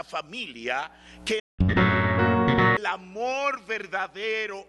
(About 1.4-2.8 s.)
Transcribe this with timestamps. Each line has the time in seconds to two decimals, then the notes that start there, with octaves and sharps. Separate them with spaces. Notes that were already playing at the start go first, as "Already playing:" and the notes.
1.60 F#2
1.68 G2
1.76 F#2 A2 F#3
2.17 A#3 F#4
2.48 C3
2.58 A#2 F#3